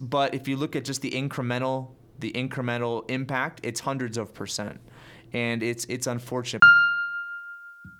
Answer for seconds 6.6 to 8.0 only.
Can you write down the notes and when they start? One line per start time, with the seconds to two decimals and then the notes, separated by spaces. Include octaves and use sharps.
6.62 F6